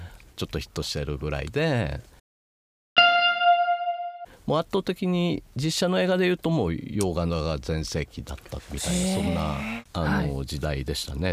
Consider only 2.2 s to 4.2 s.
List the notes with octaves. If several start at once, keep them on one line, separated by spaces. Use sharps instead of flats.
F5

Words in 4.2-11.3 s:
もう圧倒的に実写の映画でいうともう洋画が全盛期だったみたいなそんなあの、はい、時代でしたね。